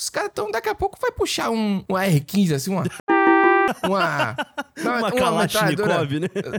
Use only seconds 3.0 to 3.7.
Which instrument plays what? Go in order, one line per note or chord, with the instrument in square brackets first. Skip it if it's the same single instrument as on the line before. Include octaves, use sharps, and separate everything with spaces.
[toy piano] E4 [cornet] G4
[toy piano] E4
F4